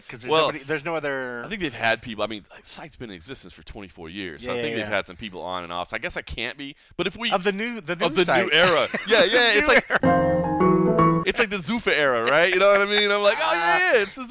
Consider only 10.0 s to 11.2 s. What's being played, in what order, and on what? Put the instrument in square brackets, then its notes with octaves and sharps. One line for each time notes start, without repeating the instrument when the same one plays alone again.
[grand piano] F2 C5 F5 [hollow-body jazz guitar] C3 D#3 C4
[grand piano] D#3 G#5
[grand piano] E3 C#6 [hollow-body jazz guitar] F#3
[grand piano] A3 B3
[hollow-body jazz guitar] E3 [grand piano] C#6